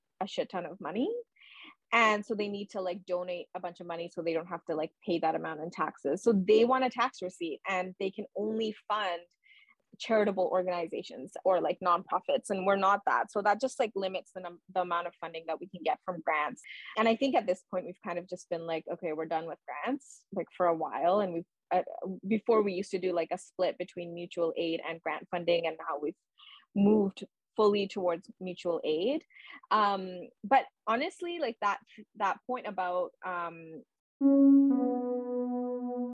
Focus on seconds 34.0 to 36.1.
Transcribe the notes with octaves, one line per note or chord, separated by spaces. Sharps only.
C#4
B3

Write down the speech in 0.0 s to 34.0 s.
a shit ton of money. And so they need to like donate a bunch of money so they don't have to like pay that amount in taxes. So they want a tax receipt and they can only fund charitable organizations or like nonprofits. And we're not that. So that just like limits the, num- the amount of funding that we can get from grants. And i think at this point we've kind of just been like okay we're done with grants like for a while. And we've uh, before we used to do like a split between mutual aid and grant funding and now we've moved fully towards mutual aid. Um, but honestly like that that point about um,